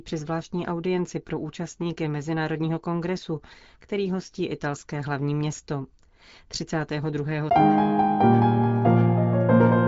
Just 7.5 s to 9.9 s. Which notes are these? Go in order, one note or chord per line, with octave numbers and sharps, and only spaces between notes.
F5
D#3 G#3 G5
G#5
G5
A#2 G3 A#3 G5
G#5
G#5
A#2 F3 A#3 F5
D#5
C#5
A#2 F3 A#3 C5
A#4
C5